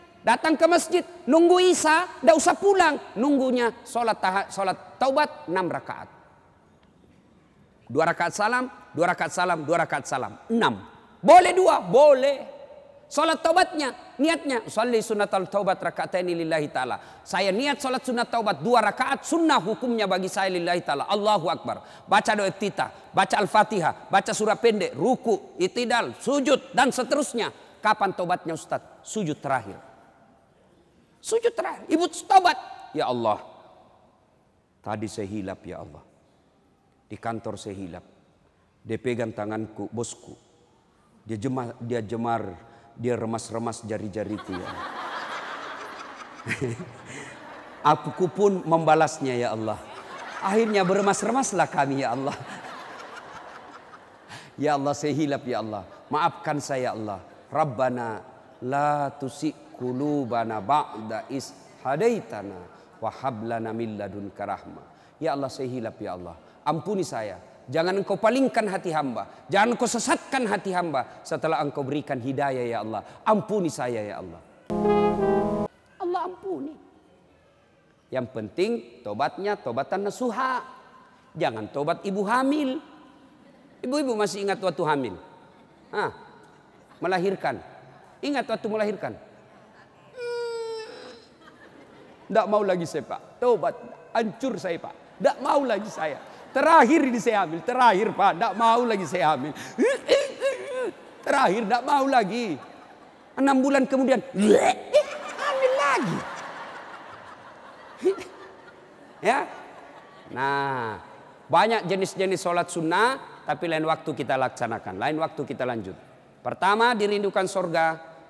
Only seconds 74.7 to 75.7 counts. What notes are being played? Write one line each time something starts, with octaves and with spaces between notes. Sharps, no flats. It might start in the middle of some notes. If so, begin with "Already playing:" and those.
Already playing: G#2 F3 G#3
G#4
A2 E3 G#3 G4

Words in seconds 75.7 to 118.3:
Allah ampuni. Yang penting tobatnya tobatan nasuha. Jangan tobat ibu hamil. Ibu-ibu masih ingat waktu hamil? Hah, melahirkan. Ingat waktu melahirkan? Tidak mau lagi saya pak. Tobat. Hancur saya pak. Tidak mau lagi saya. Terakhir ini saya hamil. Terakhir Pak. Tidak mau lagi saya hamil. Terakhir tidak mau lagi. Enam bulan kemudian. Hamil lagi. ya. Nah. Banyak jenis-jenis sholat sunnah. Tapi lain waktu kita laksanakan. Lain waktu kita lanjut. Pertama dirindukan sorga.